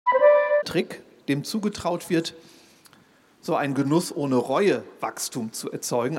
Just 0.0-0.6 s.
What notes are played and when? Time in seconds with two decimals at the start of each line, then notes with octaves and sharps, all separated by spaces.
0.07 B5
0.13 C5
0.20 D5